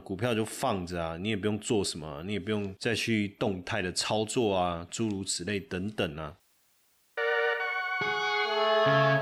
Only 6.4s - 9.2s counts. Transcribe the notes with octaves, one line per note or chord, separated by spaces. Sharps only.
A#4 D5 F#5
F#5 C#6
G#4
A3
C#3 G#5